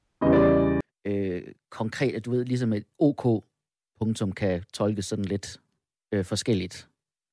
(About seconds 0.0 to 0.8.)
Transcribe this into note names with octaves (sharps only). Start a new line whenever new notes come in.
E2 C#3 E3 G3 D#5
D5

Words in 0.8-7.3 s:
øh, konkret, at du ved, ligesom et OK punktum kan tolkes sådan lidt øh, forskelligt.